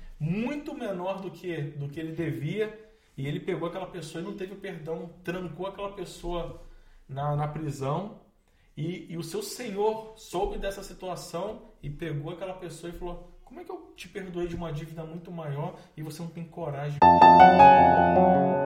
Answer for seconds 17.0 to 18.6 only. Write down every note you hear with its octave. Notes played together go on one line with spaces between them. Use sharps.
F2 A5
F2 A5
F#3 F#5
C#3 G#5
F2
F2
F#3
C#3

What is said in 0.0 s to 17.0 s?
muito menor do que, do que ele devia e ele pegou aquela pessoa e não teve perdão, trancou aquela pessoa na, na prisão. E, e o seu senhor soube dessa situação e pegou aquela pessoa e falou: Como é que eu te perdoei de uma dívida muito maior e você não tem coragem